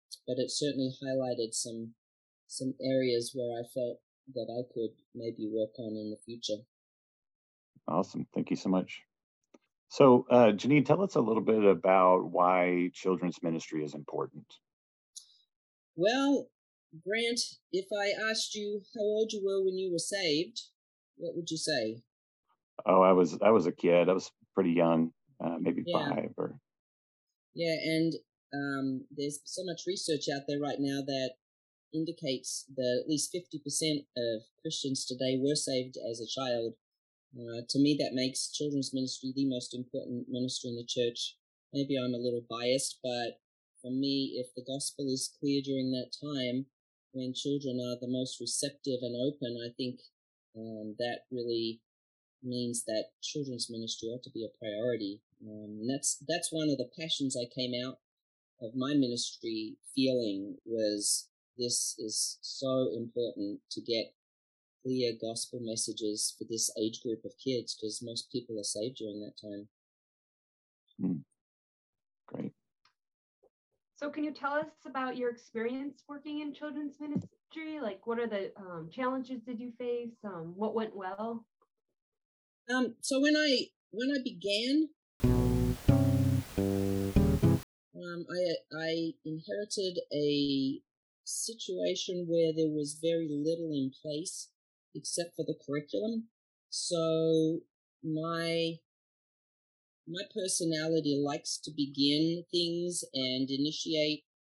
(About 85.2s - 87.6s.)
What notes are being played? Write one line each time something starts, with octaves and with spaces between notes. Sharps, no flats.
A1 B2
G2 C3 C#4
G2
D#1 D#2 C#3 G3
G2 C3 E3 G#3